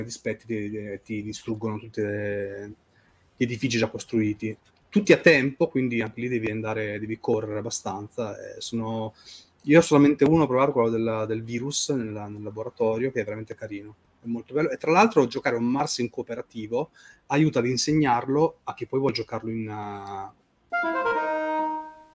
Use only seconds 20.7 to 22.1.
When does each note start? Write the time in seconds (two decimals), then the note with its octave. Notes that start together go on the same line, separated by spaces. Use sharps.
20.73 F5
20.83 E4
20.94 C5
21.05 A#4
21.15 D#4